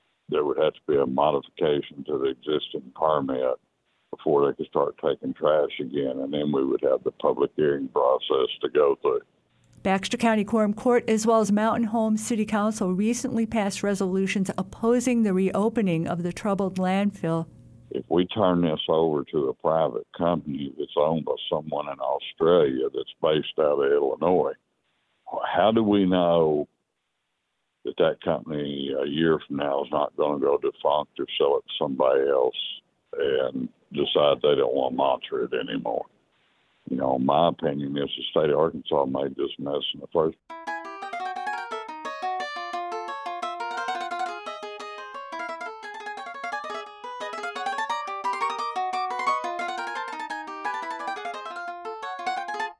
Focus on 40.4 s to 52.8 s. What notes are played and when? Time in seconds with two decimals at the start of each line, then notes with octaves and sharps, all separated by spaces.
40.50 E4
40.67 E4 G#5
40.85 G4
41.02 D#5 G5
41.13 F5
41.20 F#4
41.25 G5
41.36 F#4 G5
41.47 G#5
41.53 A#4 G5
41.71 A4 E5
41.88 D#4
42.05 C#5 D#5
42.22 F#4
42.40 D5
42.56 F4
42.73 F4
42.92 A4
43.08 C#5
43.26 F4
43.42 F4 E5
43.60 A#4
43.71 F#5
43.77 C5 F5
43.88 F#5
43.95 F4
44.00 F#5
44.11 F4 F5
44.19 F#5
44.26 F5
44.28 G#4
44.46 D#5 E5
44.63 G#4
44.80 G#4 D#5
44.98 C5
45.14 C#5
45.32 E4
45.39 F5
45.48 E4 E5
45.61 F5
45.66 A4
45.83 G#4 G#5
45.94 A5
46.00 G#4
46.06 G#5
46.17 C#5 G5
46.26 F5
46.34 C#5
46.44 F5
46.52 D5 G#5
46.64 D#5
46.70 G#4 E5
46.86 G#4
47.04 B4
47.20 G#4 D#5
47.33 E5
47.38 G#4
47.43 F5
47.55 C#5 F#5
47.66 G5
47.72 C#5
47.78 A5
47.89 D5 A#5
48.07 G4
48.24 G4 B5
48.33 C6
48.41 A#4 C#6
48.50 D#6
48.58 D#5 D6
48.76 F#4
48.93 F#4 D6
49.10 B4
49.19 C6
49.27 D#5 C#6
49.44 F4
49.59 F4 F5
49.68 F#5
49.78 A#4 G5
49.87 G#5
49.95 C5 A5
50.08 A5
50.12 D#4
50.19 A5
50.30 D#4 G#5
50.47 G4
50.64 B4 G#5
50.74 A5
50.82 E4 B5
50.90 A5
50.99 D5 G#5
51.07 G5
51.16 G#4 F#5
51.25 F5
51.34 C5 D#5
51.45 E5
51.50 F4
51.56 F5
51.68 F4
51.85 A4
52.02 C#5 F#5
52.19 F4
52.26 F#5
52.36 F4 G5
52.48 G#5
52.54 G#4
52.60 A5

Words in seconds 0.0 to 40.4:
there would have to be a modification to the existing permit before they could start taking trash again, and then we would have the public hearing process to go through. Baxter County Quorum Court, as well as Mountain Home City Council, recently passed resolutions opposing the reopening of the troubled landfill. If we turn this over to a private company that's owned by someone in Australia that's based out of Illinois, how do we know that that company a year from now is not going to go defunct or sell it to somebody else and decide they don't want to monitor it anymore? You know, my opinion is the state of Arkansas made this mess in the first